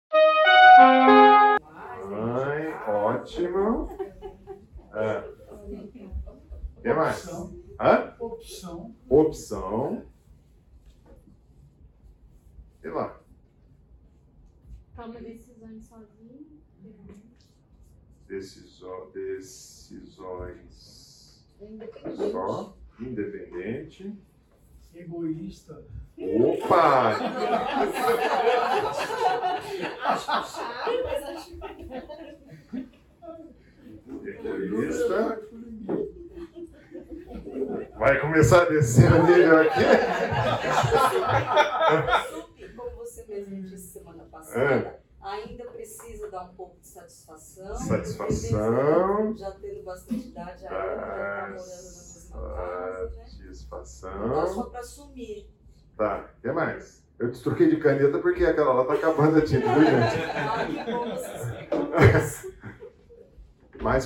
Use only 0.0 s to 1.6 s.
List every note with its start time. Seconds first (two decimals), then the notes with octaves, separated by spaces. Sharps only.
0.13 D#5
0.45 F#5
0.78 C4
1.07 G#4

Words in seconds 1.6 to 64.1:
mais. Mãe, ótimo. É. O que mais? Hã? Opção. Opção. E lá? Toma decisões sozinho. Decisões. Decisões. Independente. Só. Independente. Egoísta. Opa! Egoísta. Vai começar a descer o nível aqui. Como você mesmo disse semana passada, é. ainda precisa dar um pouco de satisfação. Satisfação. Já tendo bastante idade, ainda já está morando na? Satisfação. Não só para assumir. Tá, o que mais? Eu te troquei de caneta porque aquela lá tá acabando a tinta, viu, gente? mais